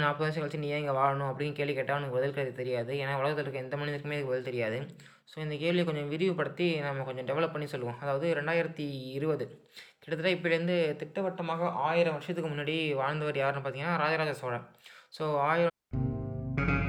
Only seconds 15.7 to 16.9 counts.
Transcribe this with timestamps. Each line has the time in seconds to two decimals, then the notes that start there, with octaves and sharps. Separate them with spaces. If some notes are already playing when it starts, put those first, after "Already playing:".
15.92 A#1 G#2 C3 D#3 A#3
16.57 G#1 G2 C#3 F3
16.68 C#3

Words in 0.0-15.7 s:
நாற்பது வருஷம் கழிச்சு நீ ஏன் இங்கே வாழணும் அப்படின்னு கேள்வி கேட்டால் அவனுக்கு பதில் கிடையாது தெரியாது. ஏன்னா உலகத்தில் இருக்க எந்த மனிதனுக்குமே இதுக்கு பதில் தெரியாது. ஸோ இந்த கேள்வியை கொஞ்சம் விரிவுபடுத்தி நம்ம கொஞ்சம் டெவலப் பண்ணி சொல்லுவோம். அதாவது ரெண்டாயிரத்தி இருபது. கிட்டத்தட்ட இப்போலேருந்து திட்டவட்டமாக ஆயிரம் வருஷத்துக்கு முன்னாடி வாழ்ந்தவர் யாருன்னு பார்த்தீங்கன்னா ராஜராஜ சோழன். ஸோ ஆயிரம்